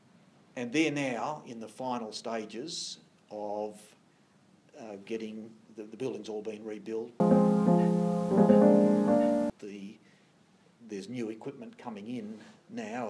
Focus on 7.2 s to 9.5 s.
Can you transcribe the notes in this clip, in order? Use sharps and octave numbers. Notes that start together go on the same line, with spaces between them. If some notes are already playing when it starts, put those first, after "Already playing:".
Already playing: F3 G#3
G#3 C4
F3 G#3
G3
F3 G#3
G#3 C4
A#3 D4
A#3 D4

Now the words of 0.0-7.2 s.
and they're now in the final stages of uh, getting the, the building's all been rebuilt.